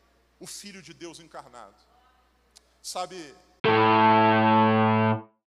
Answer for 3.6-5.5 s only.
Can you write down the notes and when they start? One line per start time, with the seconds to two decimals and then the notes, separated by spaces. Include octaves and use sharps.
3.66 A2 A3